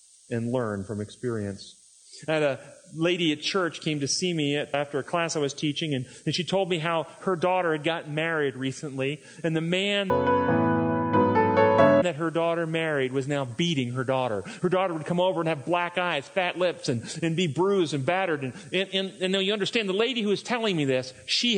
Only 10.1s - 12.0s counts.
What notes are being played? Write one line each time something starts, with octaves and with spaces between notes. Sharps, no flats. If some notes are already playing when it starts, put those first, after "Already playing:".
Already playing: F#2 C#3 F#3 B3 A4 B4 C#5
B4
A2 E3 B3
G#2 F#3 B3 B4
A4
A4 C#5
D3 G#3 B3 C#5 E5